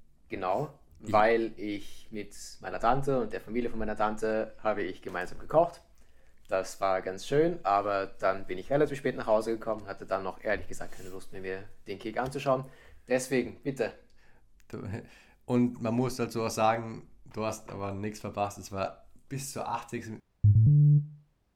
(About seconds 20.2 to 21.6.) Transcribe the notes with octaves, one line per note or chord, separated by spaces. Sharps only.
G#2
A2
D3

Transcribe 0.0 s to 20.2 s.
Genau, weil ich mit meiner Tante und der Familie von meiner Tante habe ich gemeinsam gekocht. Das war ganz schön, aber dann bin ich relativ spät nach Hause gekommen, hatte dann noch ehrlich gesagt keine Lust mehr, mir den Kick anzuschauen. Deswegen, bitte. Und man muss dazu auch sagen, du hast aber nichts verpasst. Es war bis zur 80.